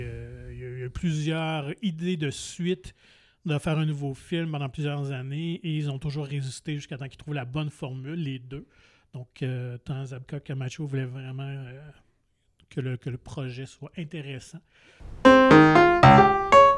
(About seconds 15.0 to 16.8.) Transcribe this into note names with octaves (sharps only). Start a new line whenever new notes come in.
C4
D#3
F4
C#2
G4
C#5